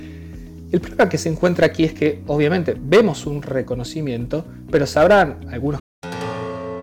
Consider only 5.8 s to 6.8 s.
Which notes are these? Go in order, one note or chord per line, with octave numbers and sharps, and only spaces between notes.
F2
A#2
A2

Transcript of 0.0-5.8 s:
El problema que se encuentra aquí es que obviamente vemos un reconocimiento, pero sabrán, algunos